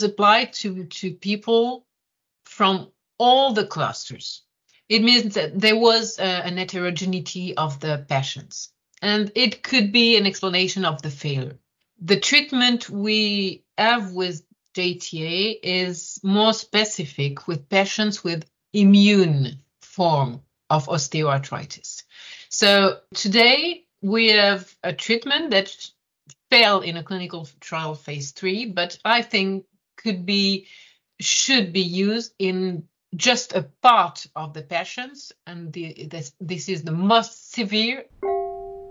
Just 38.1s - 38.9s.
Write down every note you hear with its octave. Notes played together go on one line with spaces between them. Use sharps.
G4 F5 G5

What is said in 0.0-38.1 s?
applied to, to people from all the clusters. It means that there was uh, an heterogeneity of the patients, and it could be an explanation of the failure. The treatment we have with JTA is more specific with patients with immune form of osteoarthritis. So today we have a treatment that failed in a clinical trial phase three, but I think could be should be used in just a part of the patients, and the, this, this is the most severe